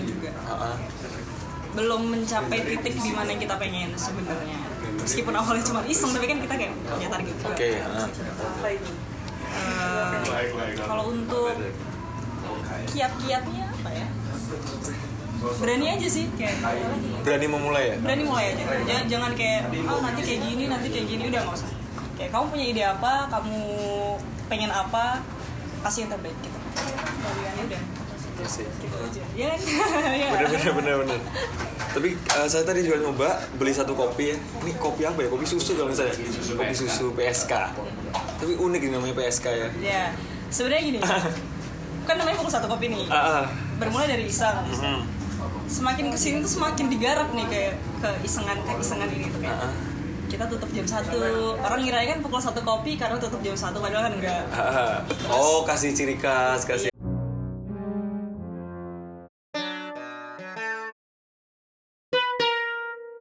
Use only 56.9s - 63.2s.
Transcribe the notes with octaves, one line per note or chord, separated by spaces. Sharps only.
B1 F#2
G3 G#3
F2
F#3 D4
B2
F#3
A3
B4
A#4